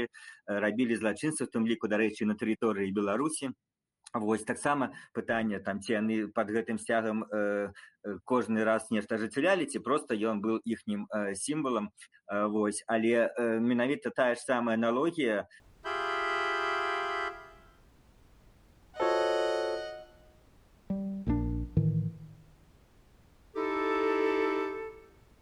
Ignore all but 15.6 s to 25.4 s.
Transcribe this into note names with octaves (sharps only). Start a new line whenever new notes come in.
F4 G4 G#4 E5 B5 G6
F4 F#4 A4 C5 C#5 D#5 F#5
G3
A#1 A#2 D3 D4
A2 D#3 E3
D#4 E4 G4 A4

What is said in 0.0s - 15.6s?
э, рабілі злачынства в тым ліку дарэчы на тэрыторыі беларусі Вось таксама пытанне там ці яны под гэтым сцягам э, кожны раз нешта ажыццялялі ці просто ён быў іхнім э, сімвалам. Э, вось але э, менавіта тая ж самая аналогія